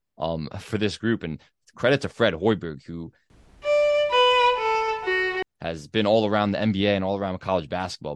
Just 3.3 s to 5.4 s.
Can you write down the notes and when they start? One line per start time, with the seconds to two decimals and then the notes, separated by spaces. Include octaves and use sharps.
3.64 D5
4.11 B4
4.58 A4
5.04 F#4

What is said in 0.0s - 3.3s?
um, for this group. And credit to Fred Hoiberg, who